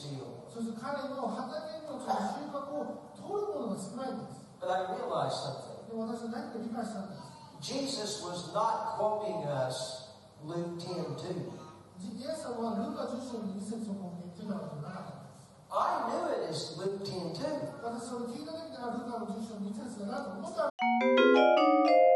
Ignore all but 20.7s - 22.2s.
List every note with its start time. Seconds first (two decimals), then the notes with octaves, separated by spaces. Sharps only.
20.79 A#3 F#5
21.01 B3 G4 C5
21.17 C4 F4 G#4 B4
21.34 F4 D5 D#5 F#5 G#5
21.57 D4 D#4 C#5 F#5 D6
21.85 C5 D#5 F5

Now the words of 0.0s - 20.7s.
field. そして彼の畑にのその収穫を取るものが少ないんです But I realized something. Jesus was not quoting us Luke 10 2. I knew it as Luke 10 2.